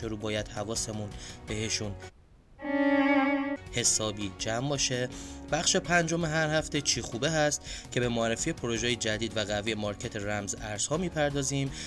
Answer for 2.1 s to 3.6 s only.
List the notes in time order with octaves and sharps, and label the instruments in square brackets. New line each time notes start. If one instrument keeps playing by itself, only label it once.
[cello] C#4 D4